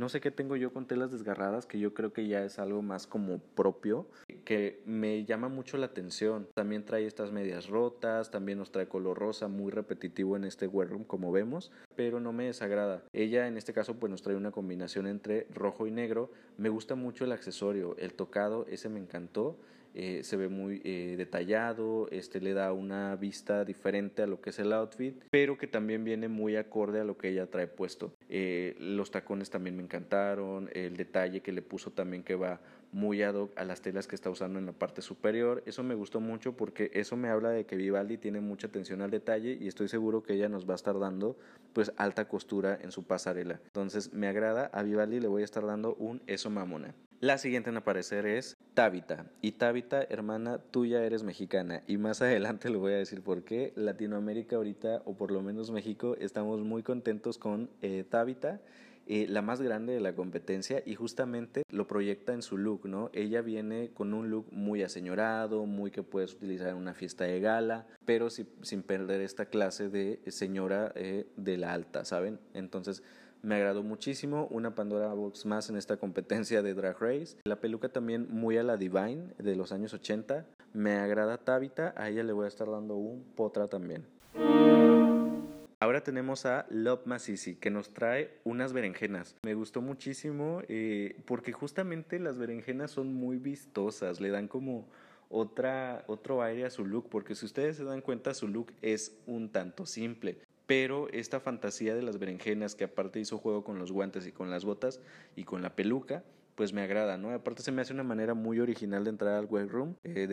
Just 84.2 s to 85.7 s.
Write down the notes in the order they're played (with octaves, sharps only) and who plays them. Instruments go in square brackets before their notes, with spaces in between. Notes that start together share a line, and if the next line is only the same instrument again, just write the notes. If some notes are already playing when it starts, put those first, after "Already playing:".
[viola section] D#3 A#3 D4 D#4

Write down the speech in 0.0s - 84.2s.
no sé qué tengo yo con telas desgarradas que yo creo que ya es algo más como propio que me llama mucho la atención. También trae estas medias rotas, también nos trae color rosa muy repetitivo en este wearroom como vemos, pero no me desagrada. Ella en este caso pues nos trae una combinación entre rojo y negro. Me gusta mucho el accesorio, el tocado, ese me encantó. Eh, se ve muy eh, detallado, este le da una vista diferente a lo que es el outfit, pero que también viene muy acorde a lo que ella trae puesto. Eh, los tacones también me encantaron, el detalle que le puso también que va muy ad hoc a las telas que está usando en la parte superior. Eso me gustó mucho porque eso me habla de que Vivaldi tiene mucha atención al detalle y estoy seguro que ella nos va a estar dando pues alta costura en su pasarela. Entonces me agrada, a Vivaldi le voy a estar dando un eso mamona. La siguiente en aparecer es Tabita. Y Tabita, hermana, tú ya eres mexicana. Y más adelante le voy a decir por qué. Latinoamérica ahorita, o por lo menos México, estamos muy contentos con eh, Tabita. Eh, la más grande de la competencia y justamente lo proyecta en su look, ¿no? Ella viene con un look muy aseñorado, muy que puedes utilizar en una fiesta de gala, pero sin perder esta clase de señora eh, de la alta, ¿saben? Entonces me agradó muchísimo, una Pandora Box más en esta competencia de Drag Race. La peluca también muy a la Divine de los años 80. Me agrada Tabita, a ella le voy a estar dando un potra también.